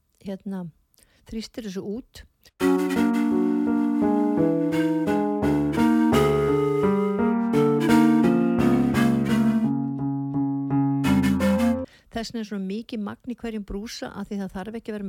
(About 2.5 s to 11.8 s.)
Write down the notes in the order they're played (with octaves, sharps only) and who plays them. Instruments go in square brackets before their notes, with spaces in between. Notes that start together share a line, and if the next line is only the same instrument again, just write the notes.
[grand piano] F#3 [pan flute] C#4
[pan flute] D4
C#4
[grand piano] A#3 [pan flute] D4
[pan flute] D4
[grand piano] F#3
A#3
G#3
E3
[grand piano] E3 [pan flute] D#4
[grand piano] G#3 [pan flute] D4
[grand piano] D2 [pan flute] D4
[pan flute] E4
[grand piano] A#3 [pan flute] D#4
[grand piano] D2 [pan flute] G#4
[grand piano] D3
G3
A#3
[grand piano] D3 [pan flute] A4
[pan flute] E4
[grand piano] A#3 [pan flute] D#4
[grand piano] F3 [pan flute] C#4
[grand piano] C#2 [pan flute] B3
[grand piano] C#2 [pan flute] A#3
[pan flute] G#3
[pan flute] A3 [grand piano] A#3
[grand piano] C#3
C#3
C#3
C#3
[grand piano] F2 [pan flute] G3
[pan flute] G3
[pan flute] G3 [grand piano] C4
[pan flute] A#3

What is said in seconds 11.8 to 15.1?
Þess vegna er svona mikið magni hverjum brúsa að því það þarf ekki að vera